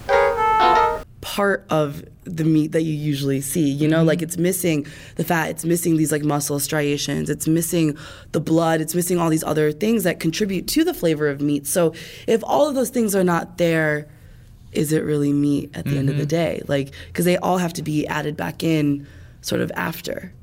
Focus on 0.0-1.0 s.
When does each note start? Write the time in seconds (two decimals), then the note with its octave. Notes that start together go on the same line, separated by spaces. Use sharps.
0.09 G#4 A#4 B4 C#5 G5
0.36 A4
0.60 B3 F4 F#4
0.75 A#4 D#5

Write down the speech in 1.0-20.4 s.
part of the meat that you usually see. You know, mm-hmm. like it's missing the fat. It's missing these like muscle striations. It's missing the blood. It's missing all these other things that contribute to the flavor of meat. So if all of those things are not there. Is it really meat at the end of the mm-hmm. day? Like, because they all have to be added back in sort of after.